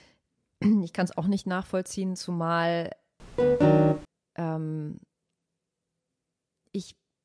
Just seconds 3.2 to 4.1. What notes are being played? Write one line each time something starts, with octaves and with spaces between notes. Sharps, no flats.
D2 B3 B4
D#3 F#3 D4